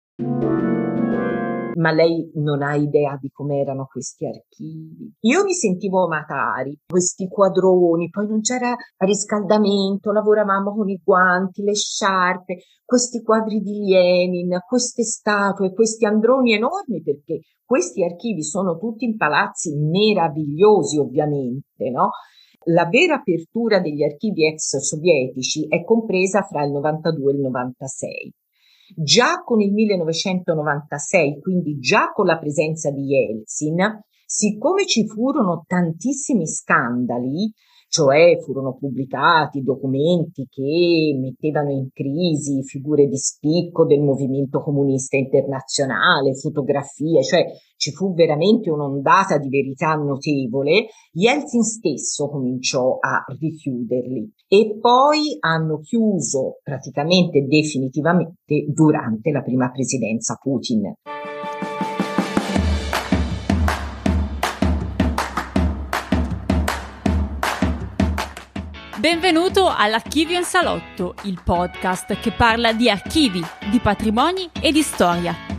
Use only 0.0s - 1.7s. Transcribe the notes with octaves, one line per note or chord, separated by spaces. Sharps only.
C#3 A3 B3 F4
E4 F#4 A4 D5 D#5
F#3 A#3 D4 F#5
G#3 A#3 C4 C#5
G4 B4 C5
F4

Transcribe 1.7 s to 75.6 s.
ma lei non ha idea di com'erano questi archivi. Io mi sentivo Matari, questi quadroni, poi non c'era riscaldamento, lavoravamo con i guanti, le sciarpe, questi quadri di Lenin, queste statue, questi androni enormi, perché questi archivi sono tutti in palazzi meravigliosi, ovviamente, no? La vera apertura degli archivi ex sovietici è compresa fra il 92 e il 96. Già con il 1996, quindi già con la presenza di Yeltsin, siccome ci furono tantissimi scandali, cioè furono pubblicati documenti che mettevano in crisi figure di spicco del movimento comunista internazionale, fotografie, cioè ci fu veramente un'ondata di verità notevole, Yeltsin stesso cominciò a richiuderli e poi hanno chiuso praticamente definitivamente durante la prima presidenza Putin. Benvenuto all'Archivio in Salotto, il podcast che parla di archivi, di patrimoni e di storia,